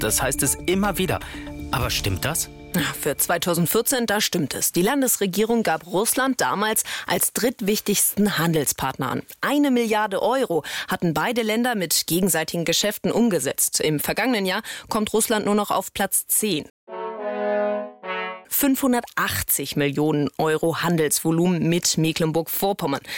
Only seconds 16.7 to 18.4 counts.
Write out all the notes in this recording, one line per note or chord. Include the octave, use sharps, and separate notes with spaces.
F#3 A3
G#3 B3
F#3 A3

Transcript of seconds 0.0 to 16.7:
Das heißt es immer wieder. Aber stimmt das? Für 2014, da stimmt es. Die Landesregierung gab Russland damals als drittwichtigsten Handelspartner an. Eine Milliarde Euro hatten beide Länder mit gegenseitigen Geschäften umgesetzt. Im vergangenen Jahr kommt Russland nur noch auf Platz 10.